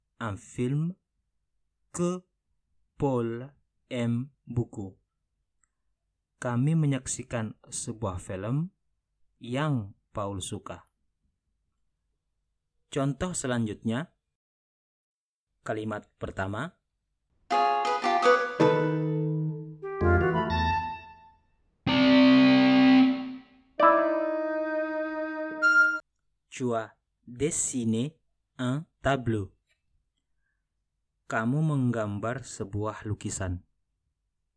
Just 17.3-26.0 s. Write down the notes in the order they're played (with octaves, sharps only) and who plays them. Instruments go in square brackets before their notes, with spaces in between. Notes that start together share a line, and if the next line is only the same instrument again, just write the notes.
[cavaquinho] F4 G#4 C#5
G#4 B4
F4 G4 A5
B4 C#5 D6 D#6
[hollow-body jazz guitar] D#3 A4 B4
[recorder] G4
[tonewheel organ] F2 D3 G#3 [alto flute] F4
[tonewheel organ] E3 F4 [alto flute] F#4
[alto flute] A3 [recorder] B5
[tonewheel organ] E2 A6 A#6 [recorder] A5
[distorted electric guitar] C4 D5
[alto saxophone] D#4 [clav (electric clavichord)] E4 D5
[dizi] F6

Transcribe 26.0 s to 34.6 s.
Tu as dessiné un tableau. Kamu menggambar sebuah lukisan.